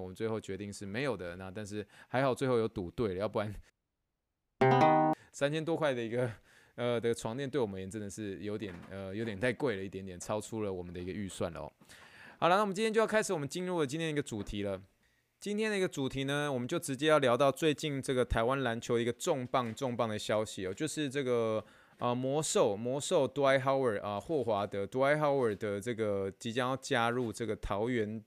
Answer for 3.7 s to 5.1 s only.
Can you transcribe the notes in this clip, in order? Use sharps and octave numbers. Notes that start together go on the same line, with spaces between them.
C3
B3
D#3